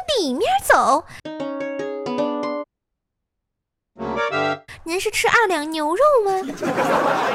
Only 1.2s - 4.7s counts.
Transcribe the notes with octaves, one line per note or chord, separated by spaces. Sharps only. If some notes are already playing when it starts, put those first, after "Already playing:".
D#4
C#4
C#5
G#4
B3
D4
C6
D2 C#3 F#3 A3 A#3
A#4 C#5 D5 D6
G2 D3 G4 E5 F5 E6